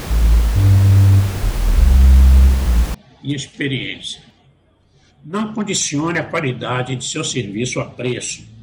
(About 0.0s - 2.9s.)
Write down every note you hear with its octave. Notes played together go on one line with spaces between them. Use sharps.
A1
G2
E1
C2
A#1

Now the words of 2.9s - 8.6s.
e experiência. Não condicione a qualidade de seu serviço a preço.